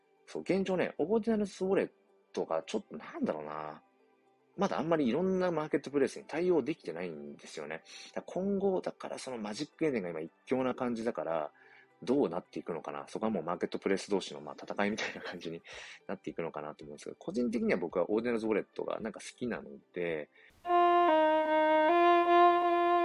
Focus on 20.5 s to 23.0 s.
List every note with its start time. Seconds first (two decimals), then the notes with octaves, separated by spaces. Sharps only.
20.67 F4
21.08 D#4
21.49 D#4
21.89 F4
22.28 F4
22.69 F4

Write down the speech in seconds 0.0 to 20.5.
そう、現状ね、オーディナルズウォレットがちょっとなんだろうな、まだあんまりいろんなマーケットプレイスに対応できてないんですよね。今後、だからそのマジックエデンが今一強な感じだから、どうなっていくのかな？そこはもうマーケットプレイス同士のまあ戦いみたいな感じになっていくのかなと思うんですけど、個人的には僕はオーディナルズウォレットがなんか好きなので、